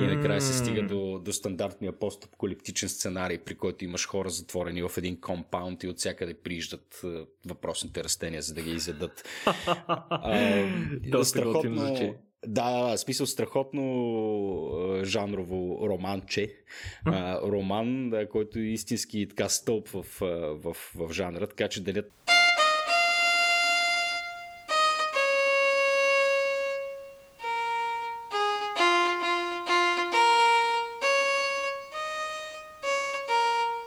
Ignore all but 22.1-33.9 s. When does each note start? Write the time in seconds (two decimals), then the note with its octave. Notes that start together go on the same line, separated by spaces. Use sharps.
22.28 F5
22.58 D#5
22.88 F5
24.69 D#5
25.14 C#5
27.40 A#4
28.32 G#4
28.76 F4
29.21 F4
29.67 F4
30.12 A#4
31.02 C#5
31.93 D#5
32.84 C#5
33.28 A#4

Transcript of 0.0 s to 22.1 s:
И накрая се стига до, до стандартния постапокалиптичен сценарий, при който имаш хора затворени в един компаунд и от всякъде прииждат въпросните растения, за да ги изядат. а, страхотно, да, смисъл страхотно жанрово романче. А, роман, да, който е истински така стълб в, в, в жанра, така че делят